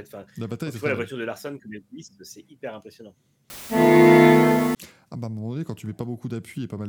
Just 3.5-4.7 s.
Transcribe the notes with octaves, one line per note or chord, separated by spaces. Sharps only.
D#3 A3 B3 F4